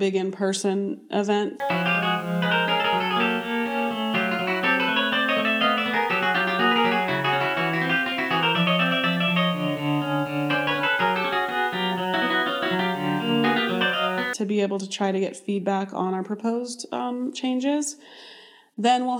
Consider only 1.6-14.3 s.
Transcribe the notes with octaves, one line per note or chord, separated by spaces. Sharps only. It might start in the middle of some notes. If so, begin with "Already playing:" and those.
Already playing: C#4
F3 E4 F#4
F4 G4
G#3
F#4 G#4
F3
G#3 B4
A#4 C5
C#4 G#4 A#4
A4
G#4 A#4
F#3
A4
G#4
A#3 G4 A4
A#3
C#4
A3
F#3 F4 G4
F4
F#3
E4 F#4
C4 G4 A4
A4 B4
A3
B4 C#5
C4 C5 D5
C#5 D#5
A3
D5 E5
B3 D#5 F5
D5 E5
B3
G#4 A#4
F#3 G4 A4
F#4 G#4
F#3 F4 G4
F4 G4
A#3 F#4 G#4
B4
G#4 A#4
F#3 G4
F#4 G#4
C#3 E4 F#4
F#4 G#4
C#4
E4 F#4
E3 E4 F#4
E4 F#4
C4
F4 G4
C4 F4
E4 F#4
E3 F#4 G#4
A#4 C5
F3 D5 E5
C#5 D#5
C4 D5 E5
D5 E5
F3 D5 E5
D5 E5
F3
C#5 D#5
D3
D3
C#4
D3
C#4 C5 D5
B4 C#5
C#4
A4 B4
F#3 G#4 A#4
G4 A4
C#4
F#4 G#4
B3 F#4 G#4
F#3 F4 G4
F#3
E4 F#4
B3
E4 F#4
C#4 F4
E4 F#4
F#3
F4 G4
D3
A#3
B3 F#4 G#4
F4 G4
F#3
C5 D5
F#3 D#5 F5
B3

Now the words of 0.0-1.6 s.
big in person event